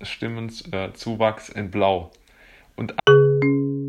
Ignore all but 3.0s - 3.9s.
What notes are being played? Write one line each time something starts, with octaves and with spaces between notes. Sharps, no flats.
C#3 G#4
C#4